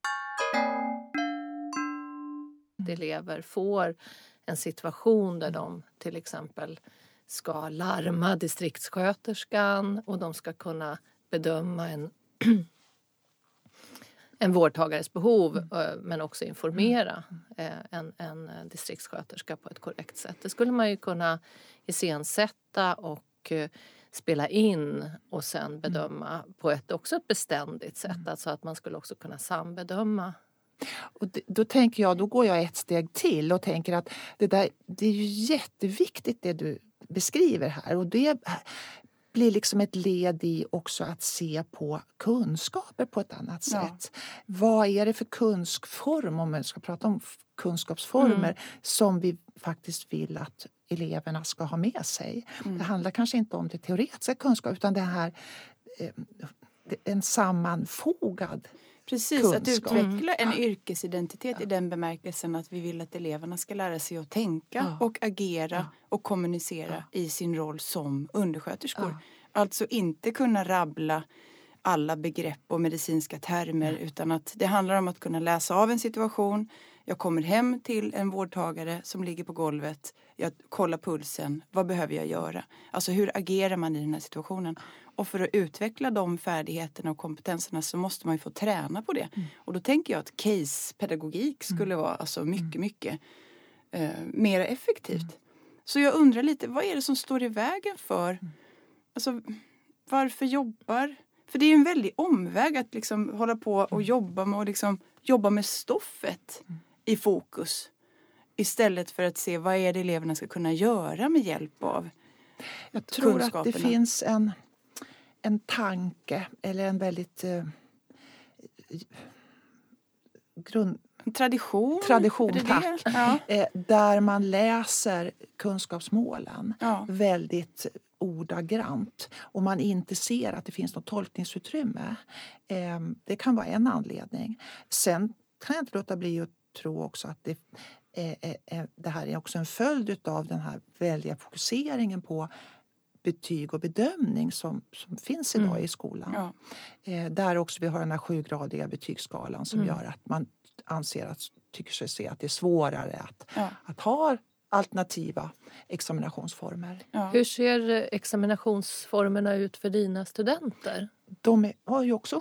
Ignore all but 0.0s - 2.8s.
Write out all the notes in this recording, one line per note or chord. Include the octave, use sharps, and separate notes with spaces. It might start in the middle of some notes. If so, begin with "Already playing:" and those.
G#5 C#6 F6 G6 A6
A#4 C#5 D#5 B5 D#6 G#6
A#3 C4 D5 G5 G#5 C7
D4 F5
D4 C6